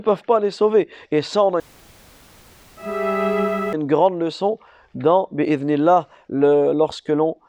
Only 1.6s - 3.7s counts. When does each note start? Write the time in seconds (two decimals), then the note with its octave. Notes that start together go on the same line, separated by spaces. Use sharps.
2.80 G3 G#4 E5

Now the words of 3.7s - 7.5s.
une grande leçon dans, bi'idhnillah, lorsque l'on